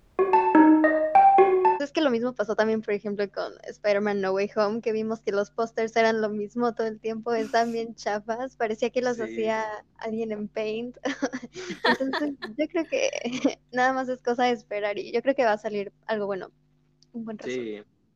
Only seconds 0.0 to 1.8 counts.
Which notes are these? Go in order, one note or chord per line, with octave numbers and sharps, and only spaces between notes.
F#4
A5
D#4
D#5
G5
F#4
A5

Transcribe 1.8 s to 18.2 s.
es que lo mismo pasó también, por ejemplo, con Spider-Man No Way Home, que vimos que los pósters eran lo mismo todo el tiempo, están bien chafas, parecía que los hacía alguien en Paint. Entonces, yo creo que nada más es cosa de esperar y yo creo que va a salir algo bueno, un buen sí.